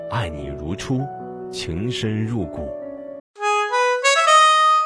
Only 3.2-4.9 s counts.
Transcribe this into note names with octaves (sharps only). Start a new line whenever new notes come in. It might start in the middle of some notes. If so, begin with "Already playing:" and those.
G#4
B4
C#5
E5
D#5